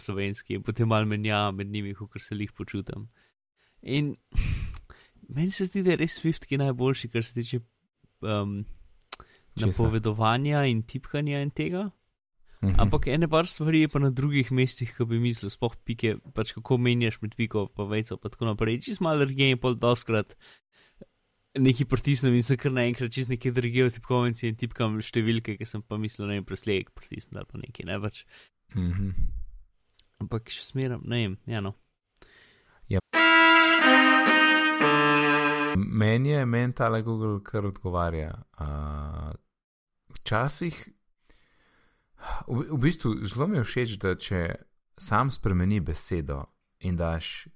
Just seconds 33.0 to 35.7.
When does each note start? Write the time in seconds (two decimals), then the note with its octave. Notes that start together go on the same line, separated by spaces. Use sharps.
33.13 E4 F5
33.81 C4 D#4
34.25 D#4
34.80 D3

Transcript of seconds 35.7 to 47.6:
meni je, meni tale Google kar odgovarja. Uh, včasih, v, v bistvu, zelo mi je všeč, da če sam spremeni besedo in daš